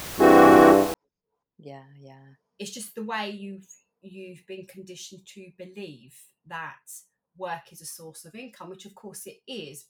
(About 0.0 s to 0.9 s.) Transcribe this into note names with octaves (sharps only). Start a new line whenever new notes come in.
G2 E3 C4 E4 F#4 G#4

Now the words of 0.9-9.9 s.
Yeah, yeah. It's just the way you've you've been conditioned to believe that work is a source of income, which of course it is,